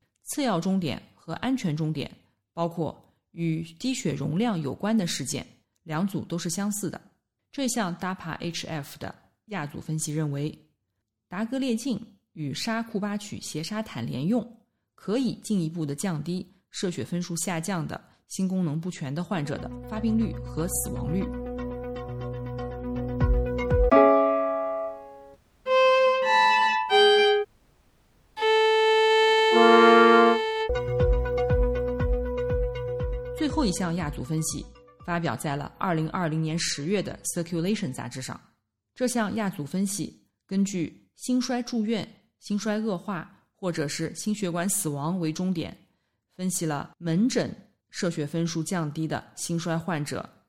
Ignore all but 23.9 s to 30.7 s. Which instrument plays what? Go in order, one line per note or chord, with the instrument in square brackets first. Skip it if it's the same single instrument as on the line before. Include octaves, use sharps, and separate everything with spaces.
[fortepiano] C#4 G#4 [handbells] E5 D6
[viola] C5
A5 B5
G#4 G5
[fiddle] A4
[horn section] A#3 F4